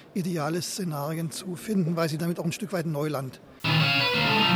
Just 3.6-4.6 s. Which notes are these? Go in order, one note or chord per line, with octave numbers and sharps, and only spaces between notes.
D#3 E3
C#5 F5
B4
D#2 A#3
G#3 A4
F3 D#4